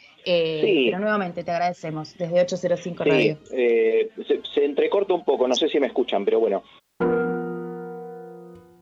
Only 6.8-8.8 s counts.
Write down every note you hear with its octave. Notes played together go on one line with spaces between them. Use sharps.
F3 B3 A#4 F6